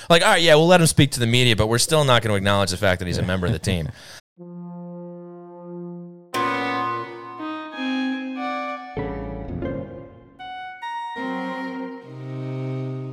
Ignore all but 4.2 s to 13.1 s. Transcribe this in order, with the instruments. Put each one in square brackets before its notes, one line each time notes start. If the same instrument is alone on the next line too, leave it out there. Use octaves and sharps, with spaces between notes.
[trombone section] F3
[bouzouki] A#2 [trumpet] B3 [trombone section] C#4
[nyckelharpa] D#4
C4 G#5
D5 F#5
[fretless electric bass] A1 G2 C#3 [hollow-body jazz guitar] A4 B5
[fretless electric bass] E1 A#1 F2
[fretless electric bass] G1 A#2 C#4 [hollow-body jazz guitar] F4 C5
[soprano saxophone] F#5
A#5
[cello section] F#3 C4 [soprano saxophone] A#4
[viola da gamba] C3 D#4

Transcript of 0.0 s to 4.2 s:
Like, all right, yeah, we'll let him speak to the media, but we're still not going to acknowledge the fact that he's a member of the team.